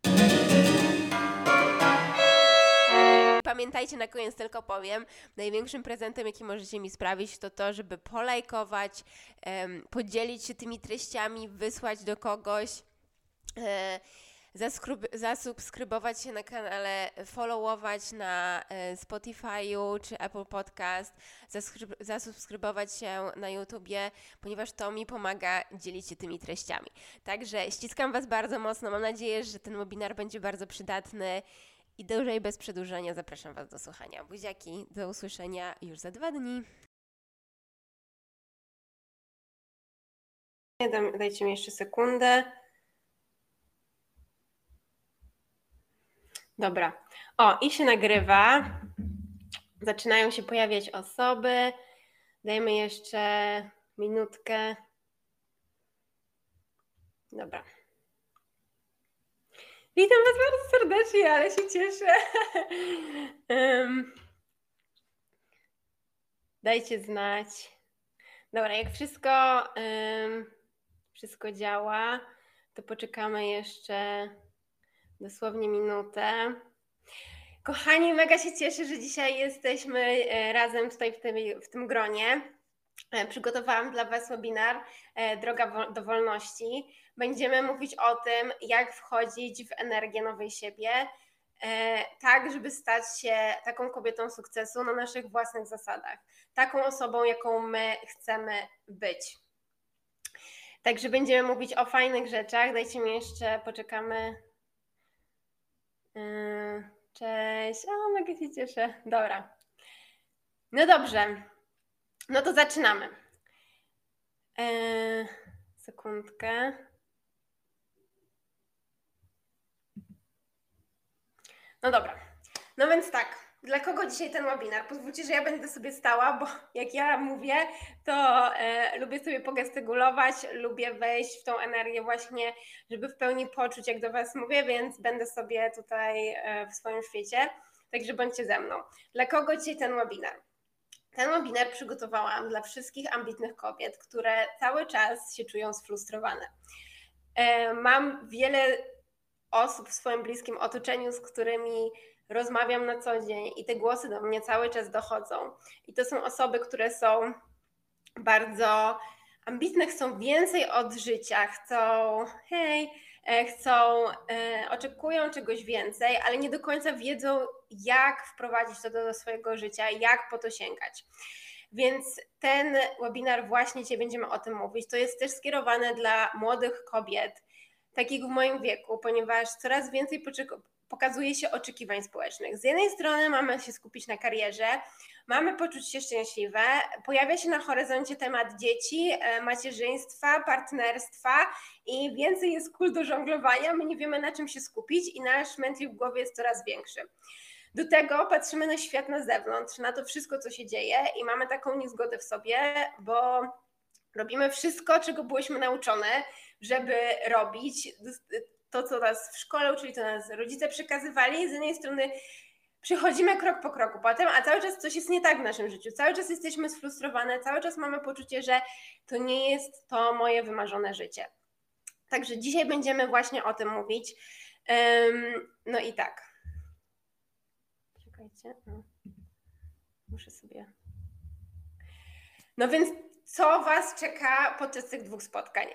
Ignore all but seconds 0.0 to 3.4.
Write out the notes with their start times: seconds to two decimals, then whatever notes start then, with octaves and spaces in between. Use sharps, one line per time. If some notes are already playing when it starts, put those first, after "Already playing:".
0.04 F#2 C#3 E3 D#4
0.17 G#3 F4 B4 D#5 F5
0.29 D2 D#3 D4 F#4 A#4 D#5
0.49 F#3 A3 A#3 C4 C#4
0.64 D3 D4 D#4 G4 G#5
0.78 D#4 F4
1.11 G2
1.46 C4 F4 C#5 D5
1.58 G3
1.80 B2 E3 B3 C#4 D4 E4
2.15 C#5 E5
2.90 A#3 F#4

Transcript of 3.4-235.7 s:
pamiętajcie, na koniec tylko powiem, największym prezentem, jaki możecie mi sprawić, to to, żeby polajkować, podzielić się tymi treściami, wysłać do kogoś. Zasubskrybować się na kanale, followować na e, Spotify'u czy Apple Podcast, zasubskrybować się na YouTubie, ponieważ to mi pomaga dzielić się tymi treściami. Także ściskam Was bardzo mocno. Mam nadzieję, że ten webinar będzie bardzo przydatny. I dłużej bez przedłużenia zapraszam Was do słuchania. Buziaki, do usłyszenia już za dwa dni. Dajcie mi jeszcze sekundę. Dobra. O, i się nagrywa. Zaczynają się pojawiać osoby. Dajmy jeszcze minutkę. Dobra. Witam Was bardzo serdecznie, ale się cieszę. dajcie znać. Dobra, jak wszystko, wszystko działa, to poczekamy jeszcze dosłownie minutę. Kochani, mega się cieszę, że dzisiaj jesteśmy e, razem tutaj w tym, w tym gronie. E, przygotowałam dla Was webinar e, Droga do Wolności. Będziemy mówić o tym, jak wchodzić w energię nowej siebie, tak, żeby stać się taką kobietą sukcesu na naszych własnych zasadach, taką osobą, jaką my chcemy być. Także będziemy mówić o fajnych rzeczach. Dajcie mi jeszcze, poczekamy Cześć. O, mega się cieszę. Dobra. No dobrze. No to zaczynamy. Eee, sekundkę. No dobra. No więc tak. Dla kogo dzisiaj ten webinar? Pozwólcie, że ja będę sobie stała, bo jak ja mówię, to e, lubię sobie pogestykulować, lubię wejść w tą energię właśnie, żeby w pełni poczuć, jak do Was mówię, więc będę sobie tutaj e, w swoim świecie. Także bądźcie ze mną. Dla kogo dzisiaj ten webinar? Ten webinar przygotowałam dla wszystkich ambitnych kobiet, które cały czas się czują sfrustrowane. E, mam wiele osób w swoim bliskim otoczeniu, z którymi rozmawiam na co dzień i te głosy do mnie cały czas dochodzą. I to są osoby, które są bardzo ambitne, chcą więcej od życia, chcą, hej, e, chcą, e, oczekują czegoś więcej, ale nie do końca wiedzą, jak wprowadzić to do swojego życia, jak po to sięgać. Więc ten webinar właśnie dzisiaj będziemy o tym mówić. To jest też skierowane dla młodych kobiet, takich w moim wieku, ponieważ coraz więcej pokazuje się oczekiwań społecznych. Z jednej strony mamy się skupić na karierze, mamy poczuć się szczęśliwe, pojawia się na horyzoncie temat dzieci, e, macierzyństwa, partnerstwa i więcej jest kul do żonglowania, my nie wiemy na czym się skupić i nasz mętlik w głowie jest coraz większy. Do tego patrzymy na świat na zewnątrz, na to wszystko, co się dzieje i mamy taką niezgodę w sobie, bo robimy wszystko, czego byłyśmy nauczone, żeby robić to, co nas w szkole uczyli, to nas rodzice przekazywali. Z jednej strony przychodzimy krok po kroku potem, a cały czas coś jest nie tak w naszym życiu. Cały czas jesteśmy sfrustrowane, cały czas mamy poczucie, że to nie jest to moje wymarzone życie. Także dzisiaj będziemy właśnie o tym mówić. no i tak. Czekajcie. Muszę sobie. No więc co Was czeka podczas tych dwóch spotkań?